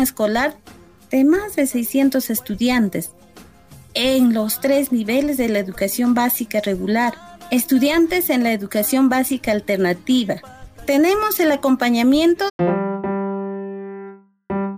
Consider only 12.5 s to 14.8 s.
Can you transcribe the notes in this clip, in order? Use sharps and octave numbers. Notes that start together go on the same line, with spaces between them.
F3
G3
G3
G3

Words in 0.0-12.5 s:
escolar de más de 600 estudiantes en los tres niveles de la educación básica regular, estudiantes en la educación básica alternativa. Tenemos el acompañamiento